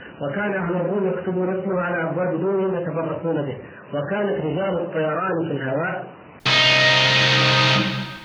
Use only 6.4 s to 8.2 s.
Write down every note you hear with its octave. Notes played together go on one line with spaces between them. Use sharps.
C2 D#4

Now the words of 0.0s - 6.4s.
وكان أهل الروم يكتبون اسمه على أبواب دونهم يتبركون به. وكانت رجال الطيران في الهواء